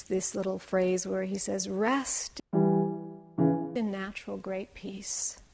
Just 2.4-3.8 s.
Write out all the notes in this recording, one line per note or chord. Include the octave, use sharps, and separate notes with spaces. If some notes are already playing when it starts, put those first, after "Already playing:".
E3 G3
C#3 E3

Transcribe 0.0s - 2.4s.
this little phrase where he says, Rest